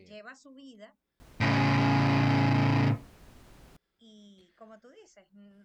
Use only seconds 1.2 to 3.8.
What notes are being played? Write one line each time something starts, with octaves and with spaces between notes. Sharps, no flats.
A2 C#3